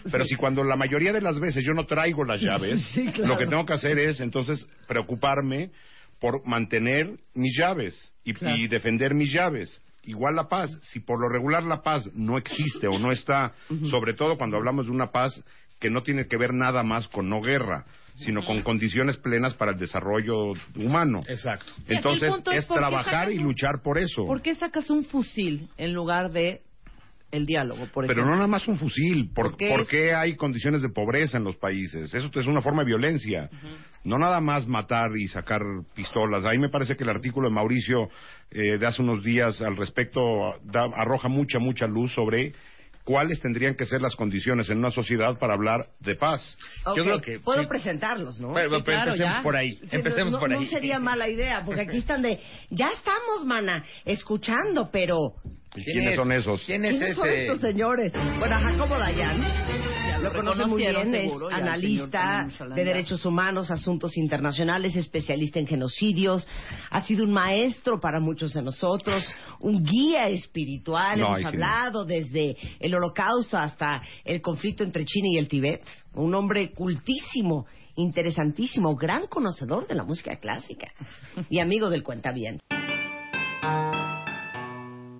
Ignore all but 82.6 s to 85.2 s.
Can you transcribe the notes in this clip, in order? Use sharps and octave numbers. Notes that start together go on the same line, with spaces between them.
D4
D5
C5
D#3
E5
A5
B2